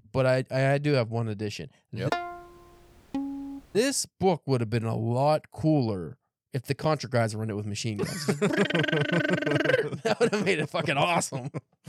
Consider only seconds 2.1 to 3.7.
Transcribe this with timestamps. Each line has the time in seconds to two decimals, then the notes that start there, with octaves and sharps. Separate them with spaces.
2.12 F4
3.14 C#4